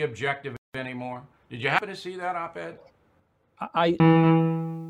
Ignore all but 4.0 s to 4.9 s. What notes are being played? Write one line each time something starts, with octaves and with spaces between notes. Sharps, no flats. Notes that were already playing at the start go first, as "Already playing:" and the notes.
Already playing: E3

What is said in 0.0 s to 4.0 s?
objective anymore? Did you happen to see that op ed? I,